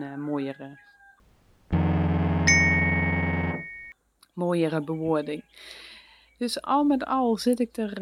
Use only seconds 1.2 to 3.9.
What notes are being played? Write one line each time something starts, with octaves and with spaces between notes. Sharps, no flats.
F2 D#3
A#6 C#7